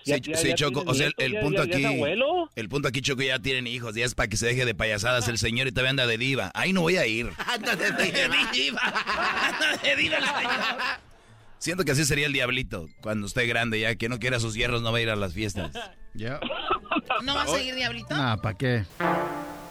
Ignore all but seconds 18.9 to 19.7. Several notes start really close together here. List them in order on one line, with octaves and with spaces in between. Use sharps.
F3 E3 D3